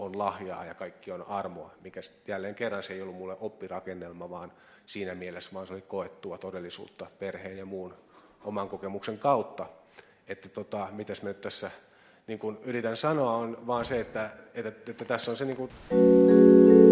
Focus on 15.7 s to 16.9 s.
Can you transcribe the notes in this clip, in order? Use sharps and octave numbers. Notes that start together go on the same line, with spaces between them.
F#3 A3 C#4 F#4 B4
F#3 A3 C#4 F#4 G#4
F#3 A3 C#4 F#4 A4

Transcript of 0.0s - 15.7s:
on lahjaa ja kaikki on armoa, mikä jälleen kerran se ei ollut mulle oppirakennelma, vaan siinä mielessä vaan se oli koettua todellisuutta perheen ja muun oman kokemuksen kautta. Että tota, mitäs me nyt tässä niin kuin yritän sanoa, on vaan se, että, että, että tässä on se niin kuin